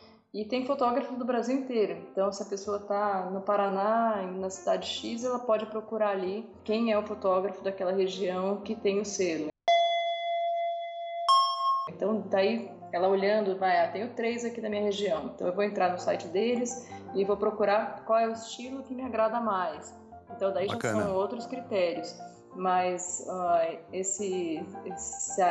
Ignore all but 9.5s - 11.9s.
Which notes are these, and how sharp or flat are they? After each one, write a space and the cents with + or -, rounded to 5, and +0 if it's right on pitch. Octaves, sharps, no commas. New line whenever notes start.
F5 -40
C#6 -45